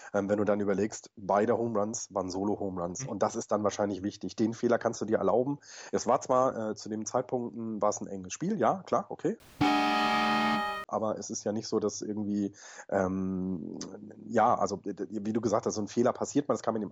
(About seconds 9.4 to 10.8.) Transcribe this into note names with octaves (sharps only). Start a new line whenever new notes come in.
G3 A3 D4 D#5 F#5 G#5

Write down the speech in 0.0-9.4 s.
ähm, wenn du dann überlegst, beide Home Runs waren Solo-Home Runs. Mhm. Und das ist dann wahrscheinlich wichtig. Den Fehler kannst du dir erlauben. Es war zwar äh, zu dem Zeitpunkt war es ein enges Spiel, ja, klar, okay,